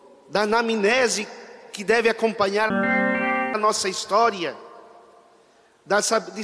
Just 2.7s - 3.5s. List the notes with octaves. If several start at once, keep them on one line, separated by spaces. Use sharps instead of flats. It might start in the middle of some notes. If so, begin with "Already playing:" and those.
Already playing: G3 A#3
C4
G4